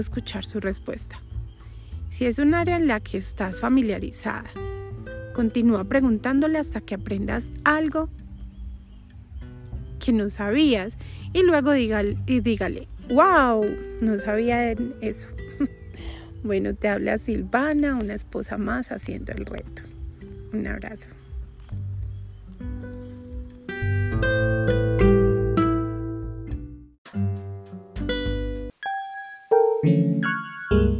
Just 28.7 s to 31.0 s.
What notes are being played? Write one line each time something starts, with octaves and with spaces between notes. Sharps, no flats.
G5 G#6
A4 A#4 G5
D3 E3 F3 A3 C#4
C#6 F6 F#6 G#6
C#2 G2 G3 G#3 A#3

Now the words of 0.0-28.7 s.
escuchar su respuesta. Si es un área en la que estás familiarizada, continúa preguntándole hasta que aprendas algo que no sabías y luego dígale, y dígale wow, no sabía eso. bueno, te habla Silvana, una esposa más haciendo el reto. Un abrazo.